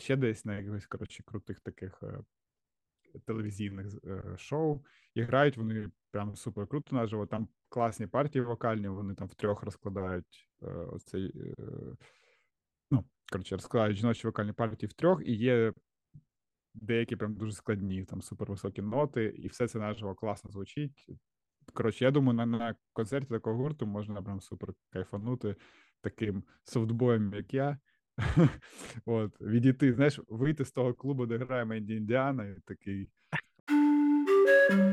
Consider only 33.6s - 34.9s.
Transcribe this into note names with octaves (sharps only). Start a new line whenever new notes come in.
D4
G4
C#5
G3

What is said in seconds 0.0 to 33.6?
ще десь на якихось коротше, крутих таких е, телевізійних е, шоу. І грають вони прям супер круто наживо. Там класні партії вокальні, вони там втрьох розкладають е, оцей. Е, ну, коротше, розкладають жіночі вокальні партії в трьох, і є деякі прям дуже складні, там супервисокі ноти, і все це наживо класно звучить. Коротше, я думаю, на на концерті такого гурту можна прям супер кайфанути таким софтбоєм, як я. От, Відійти, знаєш, вийти з того клубу, де грає Менді Індіана, і такий